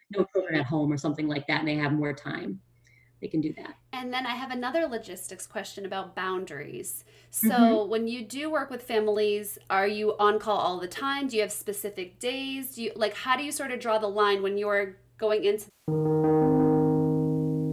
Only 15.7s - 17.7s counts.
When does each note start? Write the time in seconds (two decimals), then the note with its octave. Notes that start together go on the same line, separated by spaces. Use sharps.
15.88 D#3
16.05 D#3
16.24 D#3
16.41 C4
16.59 D#3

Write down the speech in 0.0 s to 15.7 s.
no children at home or something like that and they have more time they can do that. And then i have another logistics question about boundaries. So mm-hmm. when you do work with families are you on call all the time? Do you have specific days? Do you like how do you sort of draw the line when you're going into